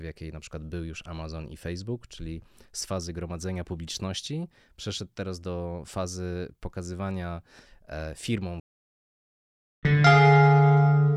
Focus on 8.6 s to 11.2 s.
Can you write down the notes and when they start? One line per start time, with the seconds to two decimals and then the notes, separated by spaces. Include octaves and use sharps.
9.85 D3
10.04 G#4 F5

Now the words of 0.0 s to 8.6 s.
w jakiej na przykład był już Amazon i Facebook, czyli z fazy gromadzenia publiczności, przeszedł teraz do fazy pokazywania firmom,